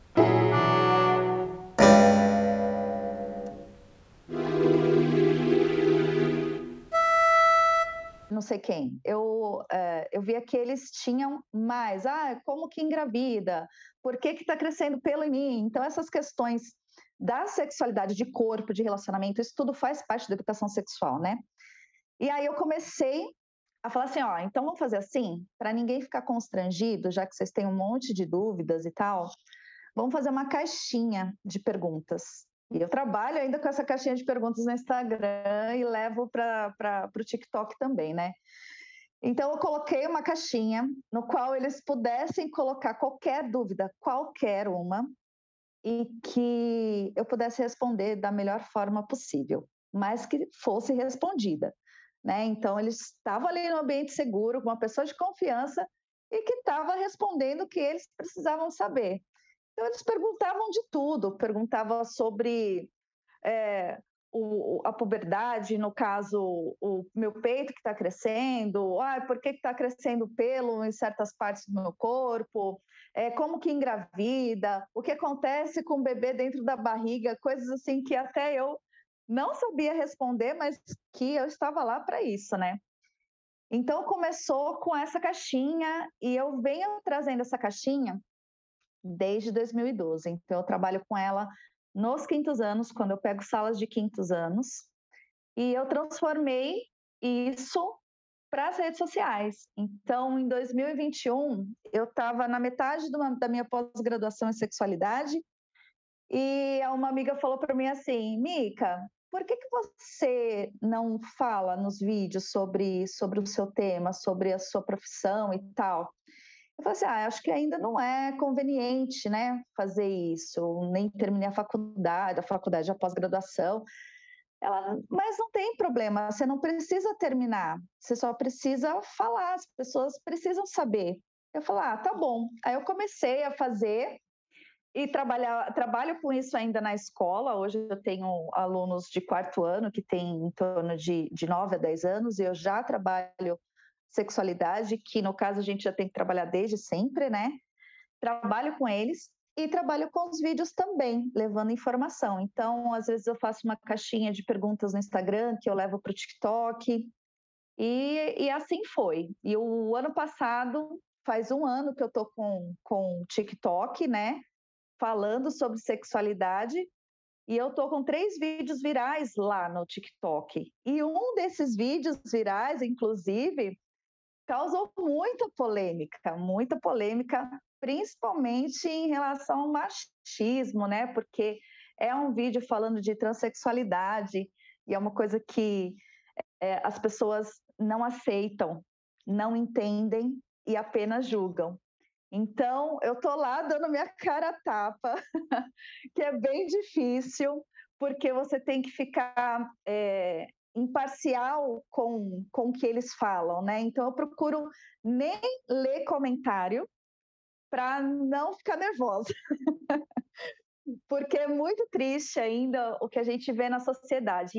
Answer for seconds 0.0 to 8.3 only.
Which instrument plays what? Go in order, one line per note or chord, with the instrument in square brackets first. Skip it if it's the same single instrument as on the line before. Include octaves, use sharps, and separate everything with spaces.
[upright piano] A#2 [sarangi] F#3 [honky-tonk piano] E4 G#4
[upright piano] B2 E3 [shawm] D4
[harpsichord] C#2 G2 G3
[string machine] D#3 B3 E4 F4 G4 G#4
[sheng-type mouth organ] E5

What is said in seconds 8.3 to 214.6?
não sei quem. Eu, é, eu via que eles tinham mais, ah, como que engravida? Por que que está crescendo pelo em mim? Então, essas questões da sexualidade, de corpo, de relacionamento, isso tudo faz parte da educação sexual, né? E aí eu comecei a falar assim, ó, então vamos fazer assim, para ninguém ficar constrangido, já que vocês têm um monte de dúvidas e tal, vamos fazer uma caixinha de perguntas. E eu trabalho ainda com essa caixinha de perguntas no Instagram e levo para o TikTok também, né? Então, eu coloquei uma caixinha no qual eles pudessem colocar qualquer dúvida, qualquer uma, e que eu pudesse responder da melhor forma possível, mas que fosse respondida. Né? Então, eles estavam ali no ambiente seguro, com uma pessoa de confiança, e que estava respondendo o que eles precisavam saber. Então, eles perguntavam de tudo, perguntavam sobre é, o, a puberdade, no caso, o meu peito que está crescendo, ah, por que está crescendo pelo em certas partes do meu corpo, é, como que engravida, o que acontece com o bebê dentro da barriga, coisas assim que até eu não sabia responder, mas que eu estava lá para isso, né? Então começou com essa caixinha e eu venho trazendo essa caixinha desde 2012. Então, eu trabalho com ela nos quintos anos, quando eu pego salas de quintos anos, e eu transformei isso para as redes sociais. Então, em 2021, eu estava na metade uma, da minha pós-graduação em sexualidade, e uma amiga falou para mim assim: Mica, por que, que você não fala nos vídeos sobre, sobre o seu tema, sobre a sua profissão e tal? Eu falei assim, ah, acho que ainda não é conveniente, né, fazer isso, nem terminei a faculdade, a faculdade, a pós-graduação. Ela, mas não tem problema, você não precisa terminar, você só precisa falar, as pessoas precisam saber. Eu falei, ah, tá bom. Aí eu comecei a fazer e trabalhar, trabalho com isso ainda na escola. Hoje eu tenho alunos de quarto ano que têm em torno de, de 9 a 10 anos, e eu já trabalho sexualidade, que no caso a gente já tem que trabalhar desde sempre, né? Trabalho com eles e trabalho com os vídeos também, levando informação. Então, às vezes eu faço uma caixinha de perguntas no Instagram que eu levo para o TikTok. E, e assim foi. E o ano passado, faz um ano que eu tô com, com TikTok, né? Falando sobre sexualidade. E eu tô com três vídeos virais lá no TikTok. E um desses vídeos virais, inclusive, causou muita polêmica, muita polêmica principalmente em relação ao machismo, né? Porque é um vídeo falando de transexualidade e é uma coisa que é, as pessoas não aceitam, não entendem e apenas julgam. Então, eu tô lá dando minha cara tapa, que é bem difícil, porque você tem que ficar é, imparcial com, com o que eles falam, né? Então, eu procuro nem ler comentário, para não ficar nervosa. Porque é muito triste ainda o que a gente vê na sociedade.